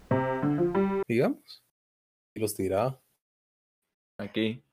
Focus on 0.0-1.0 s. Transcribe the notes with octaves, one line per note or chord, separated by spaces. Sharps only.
C3
D3
F3
G3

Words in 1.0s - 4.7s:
digamos. Y los tiraba. Aquí,